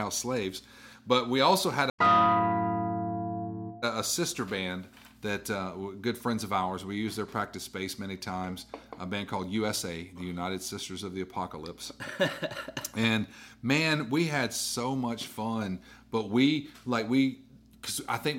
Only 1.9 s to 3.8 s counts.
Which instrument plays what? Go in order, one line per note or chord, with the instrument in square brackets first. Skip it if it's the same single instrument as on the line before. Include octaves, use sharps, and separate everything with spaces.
[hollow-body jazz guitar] F#2 A2 [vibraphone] F5 [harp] B5 D#6 F6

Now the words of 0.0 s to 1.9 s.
House Slaves, but we also had